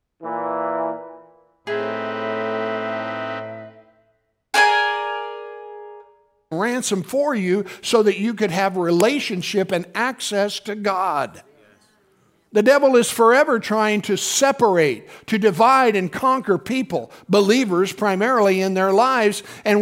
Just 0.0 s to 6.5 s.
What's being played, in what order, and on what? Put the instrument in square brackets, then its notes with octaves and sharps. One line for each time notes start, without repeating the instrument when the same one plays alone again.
[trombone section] A#2 E3
[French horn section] A2 [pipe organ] C4 D#4 B4 [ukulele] G#4 [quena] E5
[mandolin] G#4 A#4 D5 G#5